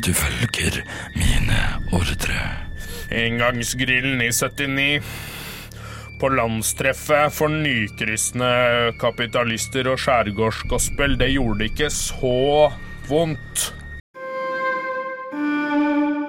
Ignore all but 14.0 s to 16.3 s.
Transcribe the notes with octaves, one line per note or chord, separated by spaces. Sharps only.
C5
D4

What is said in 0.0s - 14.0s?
du følger mine ordre. Engangsgrillen i 79. På landstreffet for nykristne kapitalister og skjærgårdsgospel. Det gjorde det ikke så vondt.